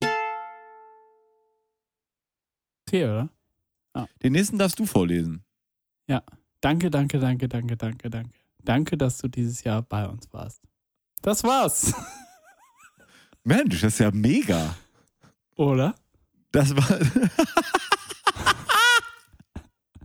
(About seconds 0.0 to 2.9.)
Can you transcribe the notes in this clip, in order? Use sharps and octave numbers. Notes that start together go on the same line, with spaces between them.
A4 F5 A5